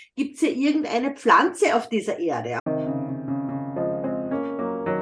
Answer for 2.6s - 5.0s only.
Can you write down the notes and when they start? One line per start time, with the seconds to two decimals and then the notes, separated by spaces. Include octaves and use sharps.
2.66 C3 D#3
2.87 C#3
3.08 C#3
3.28 C#3
3.49 C#3
3.76 F3 G#3
4.04 G#3 C4
4.31 A#3 C#4
4.59 F#3 A#3
4.86 D#3 F#3